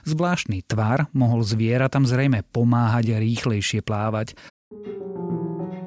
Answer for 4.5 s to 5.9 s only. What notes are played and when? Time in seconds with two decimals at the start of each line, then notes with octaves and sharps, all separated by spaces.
4.71 G#3
4.86 G3
5.00 F#3
5.15 F3
5.30 E3
5.45 F3
5.59 F#3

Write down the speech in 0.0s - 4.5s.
Zvláštny tvar mohol zviera tam zrejme pomáhať rýchlejšie plávať.